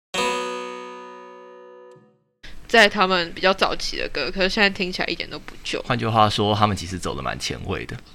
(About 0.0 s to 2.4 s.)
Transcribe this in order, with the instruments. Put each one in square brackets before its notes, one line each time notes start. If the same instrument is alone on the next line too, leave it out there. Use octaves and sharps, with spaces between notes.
[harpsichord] F#3 B3